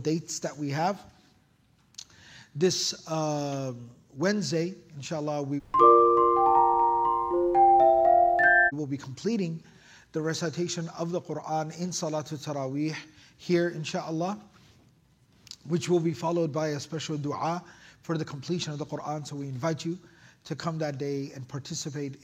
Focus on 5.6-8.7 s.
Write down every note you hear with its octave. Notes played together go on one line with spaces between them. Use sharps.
C6
F4 A#4 D5 D6
C6
G5
A5
A#5
A#5
C6
F4 C5
G5
E5
F5
A6
G6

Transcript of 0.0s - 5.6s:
dates that we have. This uh, Wednesday, inshallah, we